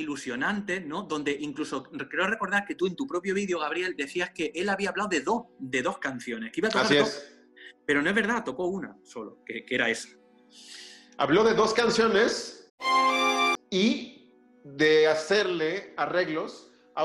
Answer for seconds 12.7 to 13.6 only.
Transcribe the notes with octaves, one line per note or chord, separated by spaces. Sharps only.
C4 F4 G#4 C6
D6